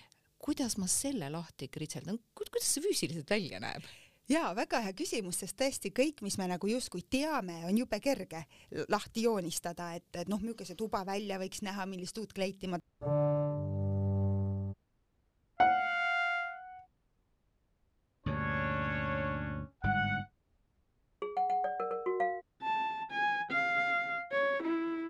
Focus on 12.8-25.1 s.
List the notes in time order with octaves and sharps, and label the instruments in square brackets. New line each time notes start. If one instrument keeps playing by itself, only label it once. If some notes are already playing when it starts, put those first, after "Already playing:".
[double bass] D3
G2
[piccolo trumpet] F5 [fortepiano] F#5
[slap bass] D2 G2 A#2 [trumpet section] C#4 D4 C#5
[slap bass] G1 G#2 G3 [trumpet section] F#5
[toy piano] G#4
F#5
F#5
D5
A#4
A#4
F#4
F5
[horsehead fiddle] A5
G#5
F5
C#5
E4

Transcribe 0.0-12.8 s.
kuidas ma selle lahti kritseldan, kuidas see füüsiliselt välja näeb? Jaa, väga hea küsimus, sest tõesti kõik, mis me nagu justkui teame, on jube kerge lahti joonistada, et, et noh, milline see tuba välja võiks näha, millist uut kleiti ma